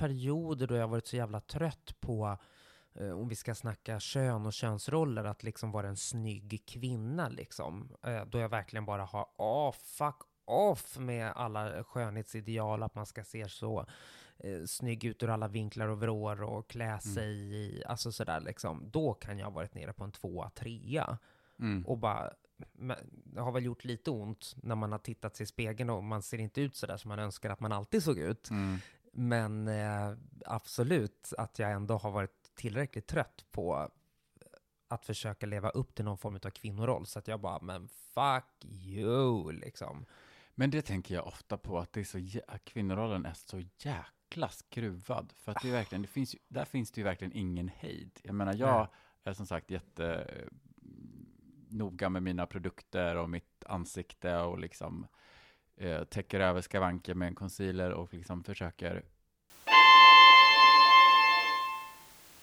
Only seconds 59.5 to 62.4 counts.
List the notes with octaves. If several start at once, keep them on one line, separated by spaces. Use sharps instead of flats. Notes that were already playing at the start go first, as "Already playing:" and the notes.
A5 C6